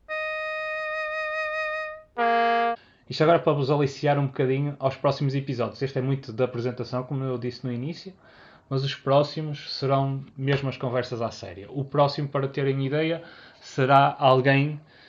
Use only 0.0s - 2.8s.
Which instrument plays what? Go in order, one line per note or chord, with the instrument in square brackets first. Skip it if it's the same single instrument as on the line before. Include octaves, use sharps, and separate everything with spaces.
[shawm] D#5
[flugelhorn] A#3 [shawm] G#4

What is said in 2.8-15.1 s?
isto agora para vos aliciar um bocadinho aos próximos episódios. Este é muito da apresentação, como eu disse no início, mas os próximos serão mesmo as conversas à séria. O próximo, para terem ideia, será alguém